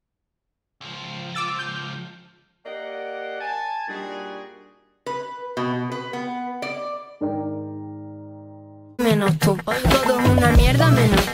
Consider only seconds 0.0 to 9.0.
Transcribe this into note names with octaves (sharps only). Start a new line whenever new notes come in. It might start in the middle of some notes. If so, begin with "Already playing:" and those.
C#2 F3
D6 E6 A6
G6
A#3 G4 D5 D#5 F#5
G#5 A5
A#2 G3 D4 D#4 F#4 G#4
B4
B2
B4
B3
D5
G#2 D#3 A#4 D5 G5